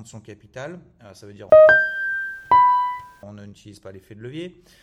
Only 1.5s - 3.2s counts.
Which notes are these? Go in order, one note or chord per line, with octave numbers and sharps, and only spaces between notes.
D#5
G6
B5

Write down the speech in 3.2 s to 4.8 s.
on n'utilise pas l'effet de levier,